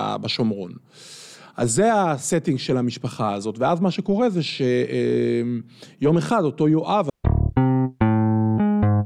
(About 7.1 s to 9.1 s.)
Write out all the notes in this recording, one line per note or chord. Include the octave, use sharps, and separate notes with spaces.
D1
C3
A2
G#3
G#2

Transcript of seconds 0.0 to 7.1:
בשומרון. אז זה ה setting של המשפחה הזאת, ואז מה שקורה זה שיום אחד אותו יואב,